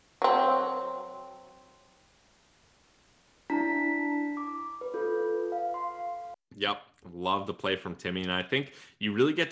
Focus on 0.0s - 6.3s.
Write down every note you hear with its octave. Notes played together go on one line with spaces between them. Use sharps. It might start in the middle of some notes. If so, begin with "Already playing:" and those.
F#3 C4
D4 E4 A5 A#5 B6
D6
B4
F4 A4
F5
C6